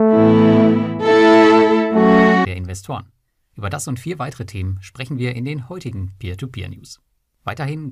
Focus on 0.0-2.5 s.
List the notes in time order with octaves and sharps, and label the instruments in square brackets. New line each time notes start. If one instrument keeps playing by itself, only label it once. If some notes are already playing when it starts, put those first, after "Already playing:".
Already playing: [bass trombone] A3
[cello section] A2 E3 B3 E4
A3 E4 A4
[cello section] F#3 C#4 F#4 [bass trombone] A3